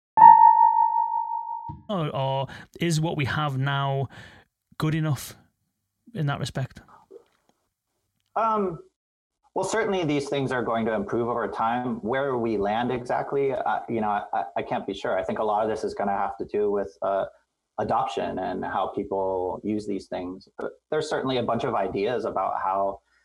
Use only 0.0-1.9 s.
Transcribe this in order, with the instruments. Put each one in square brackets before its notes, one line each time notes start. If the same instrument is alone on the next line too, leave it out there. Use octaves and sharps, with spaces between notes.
[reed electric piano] A5 A#5